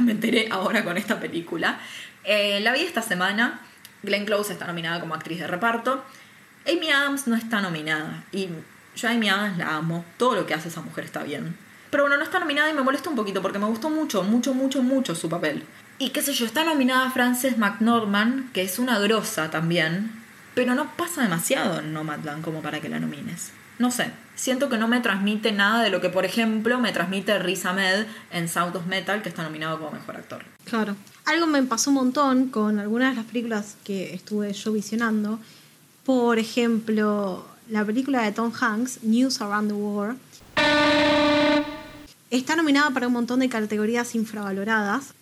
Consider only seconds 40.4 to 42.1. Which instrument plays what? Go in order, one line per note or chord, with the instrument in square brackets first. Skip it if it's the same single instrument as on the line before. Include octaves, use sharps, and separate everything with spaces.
[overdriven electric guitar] D4 D#4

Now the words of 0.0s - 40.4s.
me enteré ahora con esta película. Eh, la vi esta semana, Glenn Close está nominada como actriz de reparto, Amy Adams no está nominada y yo a Amy Adams la amo, todo lo que hace esa mujer está bien. Pero bueno, no está nominada y me molesta un poquito porque me gustó mucho, mucho, mucho, mucho su papel. Y qué sé yo, está nominada Frances McNorman, que es una grosa también, pero no pasa demasiado en Nomadland como para que la nomines. No sé, siento que no me transmite nada de lo que, por ejemplo, me transmite Riz Ahmed en Sound of Metal, que está nominado como mejor actor. Claro. Algo me pasó un montón con algunas de las películas que estuve yo visionando. Por ejemplo, la película de Tom Hanks, News Around the World,